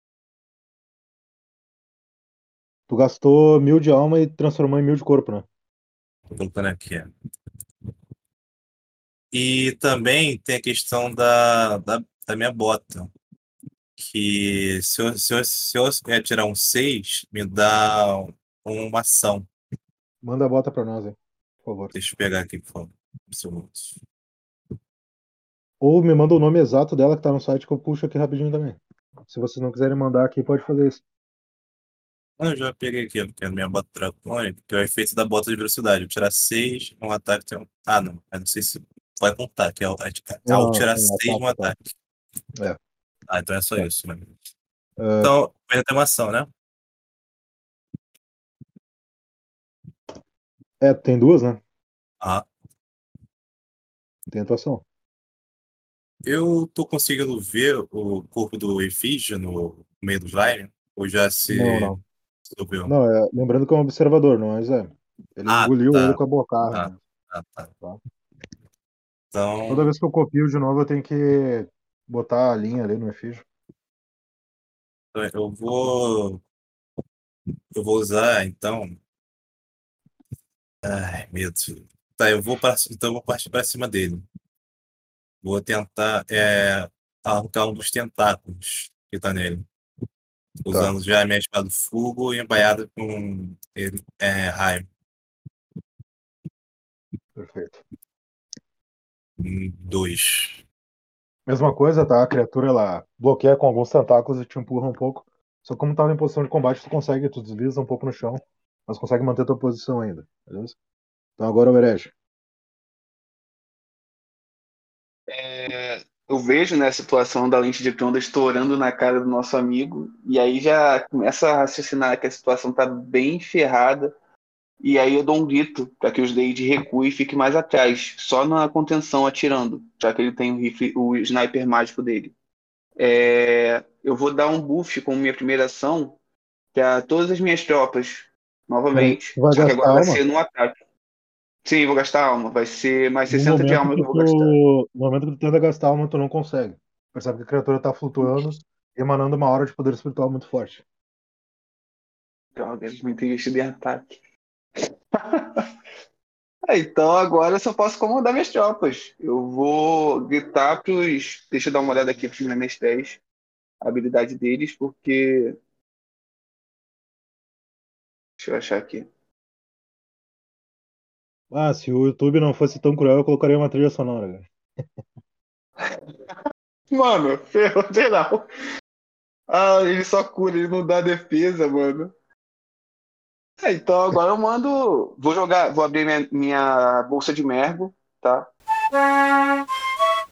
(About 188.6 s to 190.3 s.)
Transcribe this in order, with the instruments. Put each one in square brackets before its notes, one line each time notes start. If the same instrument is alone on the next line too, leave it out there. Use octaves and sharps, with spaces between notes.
[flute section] A5
C#4
C6
E5 C#6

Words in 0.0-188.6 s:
Tu gastou mil de alma e transformou em mil de corpo, né? Tô colocando aqui. E também tem a questão da, da, da minha bota. Que se eu, se eu, se eu é, tirar um 6, me dá uma ação. Manda a bota pra nós aí, por favor. Deixa eu pegar aqui, por favor. Ou me manda o nome exato dela que tá no site que eu puxo aqui rapidinho também. Se vocês não quiserem mandar aqui, pode fazer isso. Não, eu já peguei aqui, que é a minha bota dracônica, que é o efeito da bota de velocidade. Eu tirar 6, um ataque tem um. Ah, não. Eu não sei se vai contar, que é o, é, ao tirar tem 6 um ataque, tá. ataque. É. Ah, então é só É. isso, né? É, Então, vai ter uma ação, né? É, tem duas, né? Ah, Tem atuação. eu tô conseguindo ver o corpo do efígie no meio do slime? Ou já se Não, não. Não, é, lembrando que é um observador, não é Zé. Ele Ah, engoliu tá. ele com a bocarra. Tá. né? Ah, tá. Tá. Então, Toda vez que eu copio de novo, eu tenho que botar a linha ali no efígie. eu vou. Eu vou usar, então. Ai, medo. Tá, eu vou pra, então eu vou partir pra cima dele. Vou tentar é, arrancar um dos tentáculos que tá nele. Usando já a minha espada do fogo e embaiada com ele, é, raio. Perfeito. Hum, Dois. Mesma coisa, tá? A criatura ela bloqueia com alguns tentáculos e te empurra um pouco. Só como tava em posição de combate, tu consegue, tu desliza um pouco no chão, mas consegue manter tua posição ainda, beleza? Então agora o herege. É, eu vejo né, a situação da lente de onda estourando na cara do nosso amigo, e aí já começa a raciocinar que a situação tá bem ferrada, e aí eu dou um grito para que os Deide recue e fique mais atrás, só na contenção atirando, já que ele tem o rifle, o sniper mágico dele. É, eu vou dar um buff como minha primeira ação para todas as minhas tropas, novamente. Vai Só que gastar agora vai alma? ser no ataque. Sim, vou gastar alma. Vai ser mais No 60 de alma que eu vou gastar. tu, no momento que tu tenta gastar alma, tu não consegue. Percebe que a criatura tá flutuando emanando uma aura de poder espiritual muito forte. Droga, muito investido em ataque. Então agora eu só posso comandar minhas tropas. Eu vou gritar pros. Deixa eu dar uma olhada aqui pros menestréis. A habilidade deles, porque. Deixa eu achar aqui. Ah, se o YouTube não fosse tão cruel, eu colocaria uma trilha sonora. Mano, ferrou geral. Ah, ele só cura, ele não dá defesa, mano. É, então agora eu mando. Vou jogar, vou abrir minha, minha bolsa de mergo, tá?